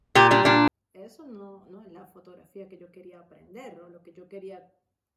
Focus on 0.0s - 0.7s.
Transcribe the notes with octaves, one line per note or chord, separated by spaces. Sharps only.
A#2 G4
G3 D4
A#2 D4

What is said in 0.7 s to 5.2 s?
eso no, no es la fotografía que yo quería aprender o lo que yo quería